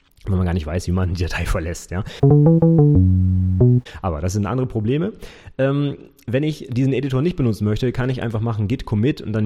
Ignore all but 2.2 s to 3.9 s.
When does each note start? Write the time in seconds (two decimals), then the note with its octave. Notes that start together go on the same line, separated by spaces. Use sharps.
2.23 C#3
2.30 D3
2.46 E3
2.62 E3
2.78 D3
2.95 F#2
3.61 B2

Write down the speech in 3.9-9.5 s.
Aber das sind andere Probleme. Ähm, wenn ich diesen Editor nicht benutzen möchte, kann ich einfach machen git commit und dann